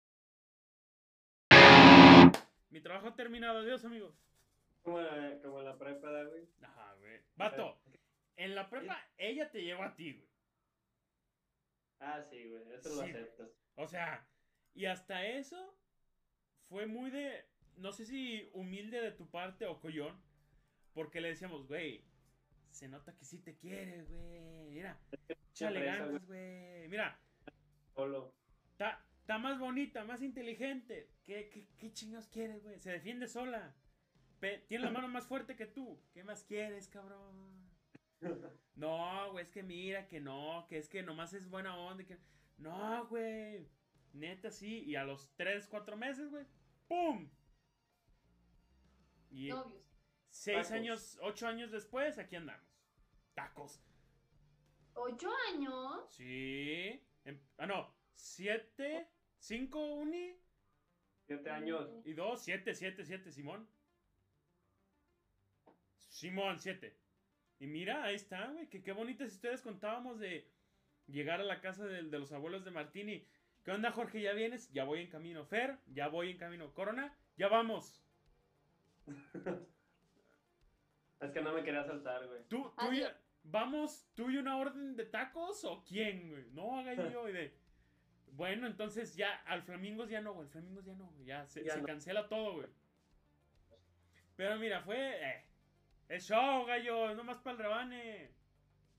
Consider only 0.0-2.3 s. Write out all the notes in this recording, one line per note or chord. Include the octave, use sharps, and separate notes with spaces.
F2 C#3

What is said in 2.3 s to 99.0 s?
Mi trabajo ha terminado. Adiós, amigos. Como la, como la prepa, ¿da, güey. Ajá, güey. Vato, en la prepa ella te llevó a ti, güey. Ah, sí, güey. Eso lo güey. aceptas. O sea, y hasta eso fue muy de, no sé si humilde de tu parte o collón, porque le decíamos, güey, se nota que sí te quiere, güey. Mira, ganas, güey. Mira, Solo. está está más bonita, más inteligente. ¿Qué, qué, qué chingados quieres, güey? Se defiende sola. Pe- tiene la mano más fuerte que tú. ¿Qué más quieres, cabrón? No, güey, es que mira, que no, que es que nomás es buena onda. Que... No, güey. Neta, sí. Y a los 3, 4 meses, güey. ¡Pum! Y Novios. 6 Tacos. años, 8 años después, aquí andamos. Tacos. ¿Ocho años? Sí. Em- ah, no. 7, 5 uni Siete años. y 2, 7, 7, 7, Simón. Simón, 7. Y mira, ahí está, güey. Que qué bonitas historias contábamos de llegar a la casa de, de los abuelos de Martini. ¿Qué onda, Jorge? ¿Ya vienes? Ya voy en camino. Fer, ya voy en camino. Corona, ya vamos. Es que no me quería saltar, güey. ¿Tú, tú ya- ¿Vamos tú y una orden de tacos o quién, güey? No, haga yo y de... Bueno, entonces ya, al Flamingos ya no, güey. Al Flamingos ya no, güey. Ya se, Ya se no. cancela todo, güey. Pero mira, fue... Eh, es show, gallo. Nomás para el rebane.